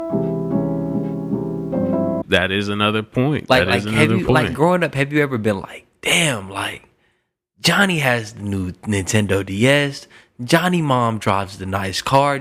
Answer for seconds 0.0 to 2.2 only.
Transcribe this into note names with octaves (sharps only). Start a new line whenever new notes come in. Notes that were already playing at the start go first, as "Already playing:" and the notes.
Already playing: E4 E5
C#2 C3 E3
C#2 C3 E3 C#4 C#5
C#2 C3 E3
C#2 C3 E3
G#1 G2 F3 C4 C5
E4 E5